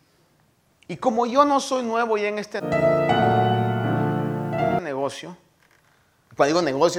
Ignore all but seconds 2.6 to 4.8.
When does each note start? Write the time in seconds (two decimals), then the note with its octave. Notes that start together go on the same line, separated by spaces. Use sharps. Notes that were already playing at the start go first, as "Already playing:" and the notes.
Already playing: D3 F3 A#3 D#5
2.72 E5
3.09 A#2 F#3 A3 F#5
3.84 D3 F3 A3
4.53 E5
4.58 D#3 F#3 A#3 F5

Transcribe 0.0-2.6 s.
Y como yo no soy nuevo ya en este